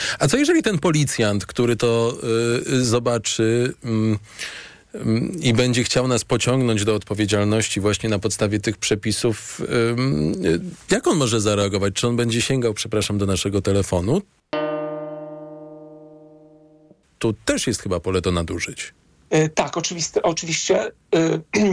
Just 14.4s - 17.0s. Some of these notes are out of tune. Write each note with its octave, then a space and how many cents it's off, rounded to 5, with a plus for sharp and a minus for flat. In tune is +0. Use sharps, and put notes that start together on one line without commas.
D#3 +0 D4 +45 F4 +0